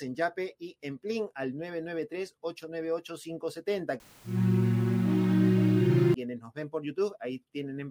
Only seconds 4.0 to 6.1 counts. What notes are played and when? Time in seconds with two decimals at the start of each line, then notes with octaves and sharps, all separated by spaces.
4.23 A#2 F#3
4.98 A#2 F#3 D#4
5.74 C3 D#3 F#3 F4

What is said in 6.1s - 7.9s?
Quienes nos ven por YouTube, ahí tienen en